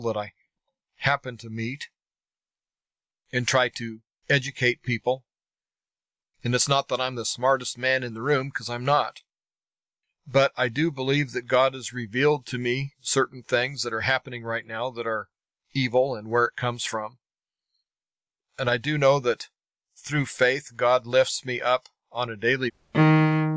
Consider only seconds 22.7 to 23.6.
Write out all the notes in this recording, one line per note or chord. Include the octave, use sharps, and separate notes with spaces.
D#3